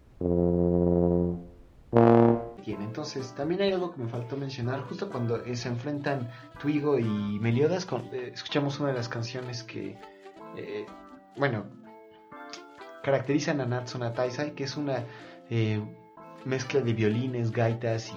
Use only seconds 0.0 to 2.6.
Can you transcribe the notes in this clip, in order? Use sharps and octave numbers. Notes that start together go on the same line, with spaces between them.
F2
A#2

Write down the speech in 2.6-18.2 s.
tiene. Entonces, también hay algo que me faltó mencionar, justo cuando eh, se enfrentan Twigo y Meliodas, con- eh, escuchamos una de las canciones que, eh, bueno, caracteriza a Nanatsu no Taizai, que es una eh, mezcla de violines, gaitas